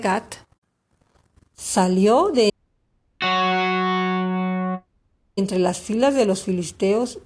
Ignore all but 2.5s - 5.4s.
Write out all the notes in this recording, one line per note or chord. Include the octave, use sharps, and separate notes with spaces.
F#3 F#4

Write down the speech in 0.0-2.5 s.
Gat. Salió de